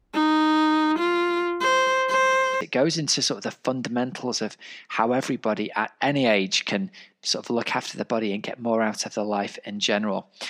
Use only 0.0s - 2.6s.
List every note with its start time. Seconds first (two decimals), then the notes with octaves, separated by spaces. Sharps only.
0.14 D#4
0.99 F4
1.61 C5
2.09 C5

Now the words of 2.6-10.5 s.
It goes into sort of the fundamentals of how everybody at any age can sort of look after the body and get more out of their life in general.